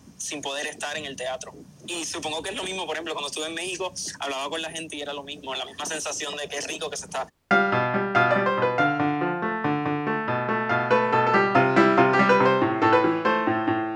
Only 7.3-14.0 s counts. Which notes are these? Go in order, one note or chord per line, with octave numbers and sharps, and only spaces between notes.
G3 F5
B2
G3
B2 F5
G3 D5
C5
B2 B4
D3 F5
D3
F3
A3
D3
D3
A3
B2
A3
B2 F5
A3 B4
B2 A4
A4
G3 G4
C3 F4
G3 E4
C3 F4
G4
G3
B4
C3
C5
A2
A2 A4
B4
E3
A3 C5
A2
A2